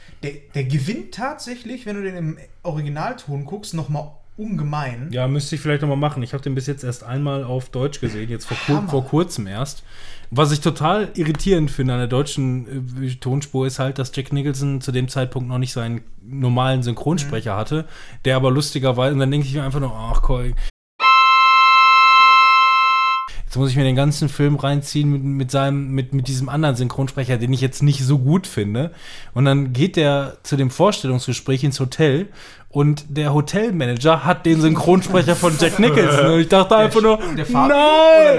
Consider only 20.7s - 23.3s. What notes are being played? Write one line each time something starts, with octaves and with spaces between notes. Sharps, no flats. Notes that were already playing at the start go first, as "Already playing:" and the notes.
C6 E6